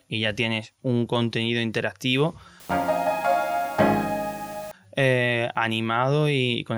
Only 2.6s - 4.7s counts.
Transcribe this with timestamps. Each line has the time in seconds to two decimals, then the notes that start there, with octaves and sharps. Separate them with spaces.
2.70 F2 F3 C#4 F5 A#5
2.88 D#5 G#5
3.06 D#5 G#5
3.24 C#5 F5
3.78 G#1 G#2 F3 C#4 F4 D#5 G#5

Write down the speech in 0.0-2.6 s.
y ya tienes un contenido interactivo